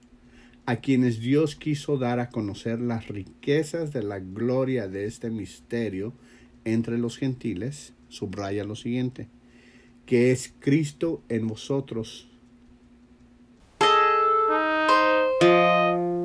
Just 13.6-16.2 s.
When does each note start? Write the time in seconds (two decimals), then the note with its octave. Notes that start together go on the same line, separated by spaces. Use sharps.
13.81 G#4 A4 D#5
14.50 D#4
14.89 C5
15.41 F3 D#5